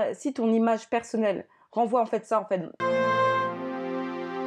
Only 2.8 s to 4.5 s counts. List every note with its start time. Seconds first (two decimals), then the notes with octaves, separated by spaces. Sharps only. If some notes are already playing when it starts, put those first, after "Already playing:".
Already playing: A#2 F3 A3 C5
3.25 F3 C4 G4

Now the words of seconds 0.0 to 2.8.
si ton image personnelle renvoie en fait ça, en fait,